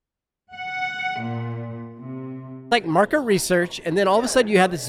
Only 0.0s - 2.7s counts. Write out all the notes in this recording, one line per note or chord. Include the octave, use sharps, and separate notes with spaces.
F#5
A#2
C3